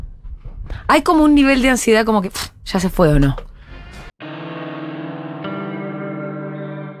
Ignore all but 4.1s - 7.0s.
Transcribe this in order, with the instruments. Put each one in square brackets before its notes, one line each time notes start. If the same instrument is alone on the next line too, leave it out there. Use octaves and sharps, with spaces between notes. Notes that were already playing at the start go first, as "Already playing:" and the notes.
[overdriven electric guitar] D3 D#4 [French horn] E3
[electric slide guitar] G3